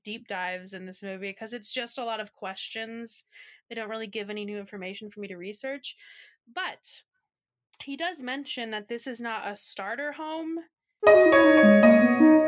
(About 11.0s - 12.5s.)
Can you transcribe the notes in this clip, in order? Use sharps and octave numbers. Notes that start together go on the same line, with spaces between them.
G#4 D#5
F#4
E4
C#5
D#4
C#5
G#3
A#3 D#5
B3
D#4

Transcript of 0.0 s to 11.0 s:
deep dives in this movie because it's just a lot of questions. They don't really give any new information for me to research. But he does mention that this is not a starter home,